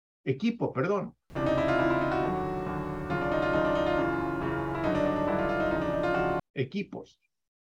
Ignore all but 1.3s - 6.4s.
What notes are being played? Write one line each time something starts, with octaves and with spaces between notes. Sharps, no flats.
C#2 C3 E3 D4
D#4
E4
F4
C#2 C3 E3 E4
E4
D#4
F#4
D#2 D3 F#3
D#2 D3 F#3
D#2 C#3 F#3 F4
D4
D#4
F4
D#2 C#3 F#3 D#4
D4
D#4
F4
F#2 C#3 E3
F#2 C#3 E3
E4
G2 D3 F#3 D#4
D4
D4
D4
G2 D3 F#3 E4
F4
F4
D#4
E2 C#3 F3 D#4
D4
D#4
F4
C#3 F3 F#4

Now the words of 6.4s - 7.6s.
equipos